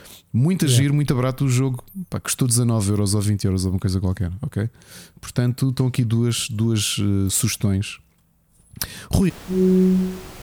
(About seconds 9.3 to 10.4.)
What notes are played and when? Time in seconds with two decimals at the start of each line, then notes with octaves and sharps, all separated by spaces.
9.49 F#3